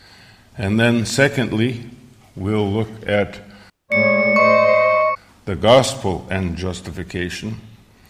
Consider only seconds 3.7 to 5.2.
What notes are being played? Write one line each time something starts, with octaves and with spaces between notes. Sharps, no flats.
A2 G#3 C#5 D5 C#7
C5 D#5 C#6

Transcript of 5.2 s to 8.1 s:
the gospel and justification.